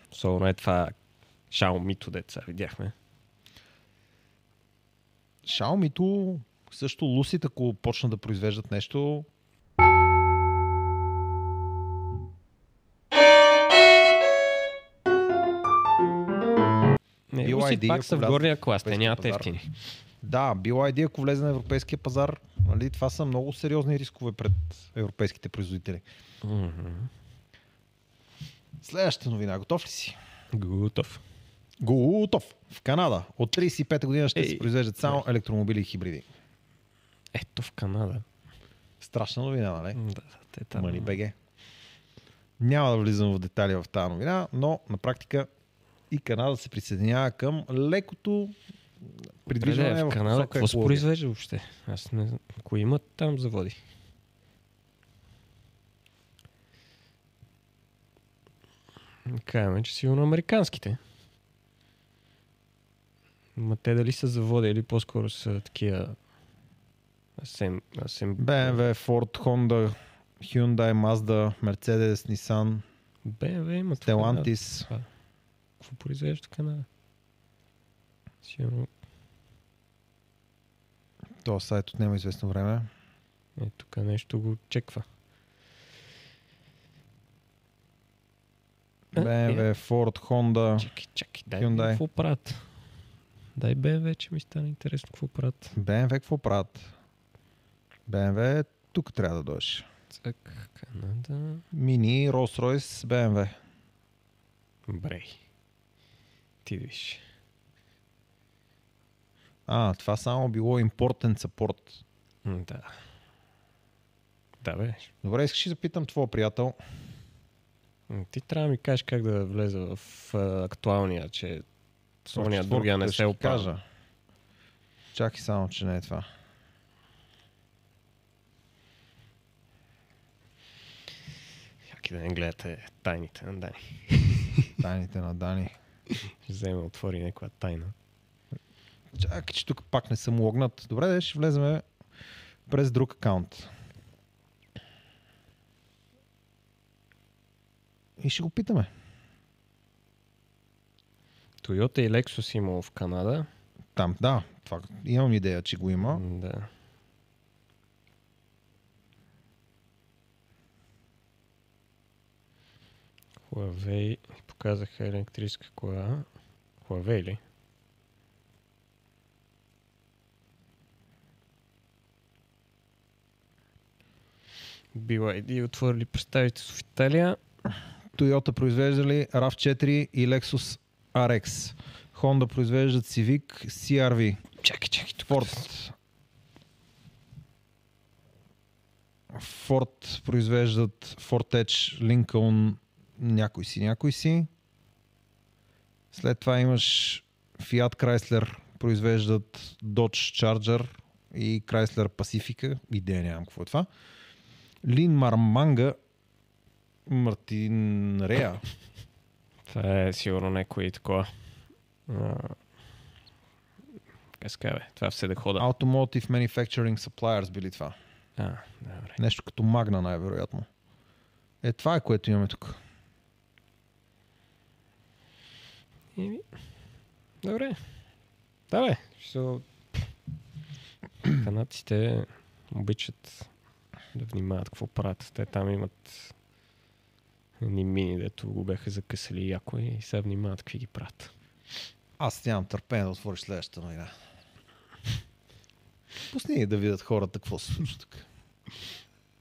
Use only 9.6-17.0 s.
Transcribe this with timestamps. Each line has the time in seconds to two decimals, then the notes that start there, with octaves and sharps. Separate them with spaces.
9.79 F2 F#4 G#5 A5 E6 C#7
13.12 D#4 D5
13.70 F#4 E5
14.20 C#5
15.06 F#4
15.29 F4
15.43 F4
15.64 D6
15.85 A5
15.99 F3
16.28 G3
16.41 A#3
16.57 A2
16.82 F#1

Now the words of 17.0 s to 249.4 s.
Не, BYD, BYD, пак ако са в горния клас, те нямат ефтини. Да, BYD, ако влезе на европейския пазар, нали, това са много сериозни рискове пред европейските производители. Мгм. Следващата новина, готов ли си? Готов. Готов! В Канада от 35 година ще Ей, се произвеждат само електромобили и хибриди. Ето в Канада. Страшна новина, нали? Да, да, там. Мани БГ. Няма да влизам в детали в тази новина, но на практика и Канада се присъединява към лекото придвижване в в Канада какво се произвежда въобще? Аз не знам. Кои имат там заводи? Каяме, че сигурно американските. Ма те дали са заводи или по-скоро са такива Асем, асем... BMW, Ford, Honda, Hyundai, Mazda, Mercedes, Nissan, BMW Канада. Stellantis. Това. Какво произвежда в Канада? Сигурно. Това сайт отнема известно време. Е, тук нещо го чеква. BMW, Ford, Honda, Чакай, чакай, дай. Hyundai. какво правят. Дай BMW, че ми стана интересно какво правят. BMW какво правят? BMW тук трябва да дойдеш. Цък, Канада. Мини, Rolls-Royce, BMW. Брей. Ти виж. А, това само било important support. Да. Да, бе. Добре, искаш да питам твоя приятел? Ти трябва да ми кажеш как да влеза в а, актуалния, че с ония В другия не се кажа. Чакай само, че не е това. Да не гледате тайните на Дани. Тайните на Дани. Ще вземе отвори някаква тайна. Чакай, че тук пак не съм логнат. Добре, де, ще влеземе през друг акаунт. И ще го питаме. Toyota и Lexus има в Канада. Там, да, това, имам идея, че го има. Да. Huawei показаха електрическа кола. Huawei ли? BYD отворили представителство в Италия. Toyota произвеждали RAV4 и Lexus RX. Honda произвеждат Civic, CRV. Чакай, чакай. Ford. Ford произвеждат Ford Edge, Lincoln, някой си, някой си. След това имаш Fiat Chrysler, произвеждат Dodge Charger и Chrysler Pacifica. Идея нямам какво е това. Лин Марманга, Мартин Реа. Това е сигурно някой такова. А, Как се казва, бе? Това все да хода. Automotive Manufacturing Suppliers били това. А, добре. Нещо като Магна най-вероятно. Е, това е което имаме тук. Еми, Добре. Да, бе. Канадците обичат да внимават какво правят. Те там имат едни мини, дето го бяха закъсали яко и сега внимават какви ги правят. Аз нямам търпение да отвориш следващата новина. Пусни да видят хората какво се случва тук.